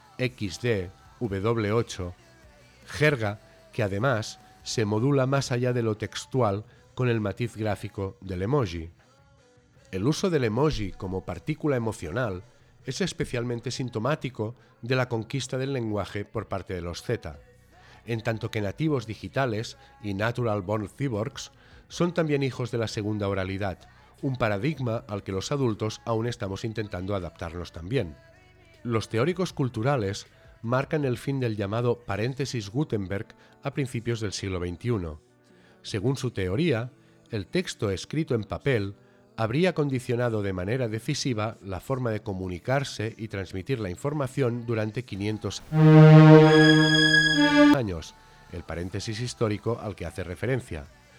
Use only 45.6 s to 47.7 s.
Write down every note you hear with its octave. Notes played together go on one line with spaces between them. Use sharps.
D#3
G#6
G#6
D4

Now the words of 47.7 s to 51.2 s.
años, el paréntesis histórico al que hace referencia.